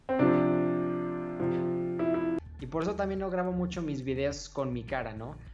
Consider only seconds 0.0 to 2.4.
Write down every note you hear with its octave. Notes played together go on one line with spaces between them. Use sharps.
C4
C3 F3 D4
C3 F3
E4
E4